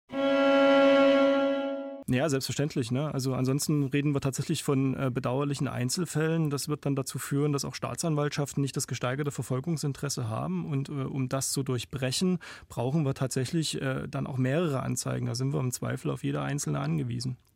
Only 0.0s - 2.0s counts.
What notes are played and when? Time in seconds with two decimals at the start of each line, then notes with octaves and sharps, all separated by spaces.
0.14 C4 C#4 E4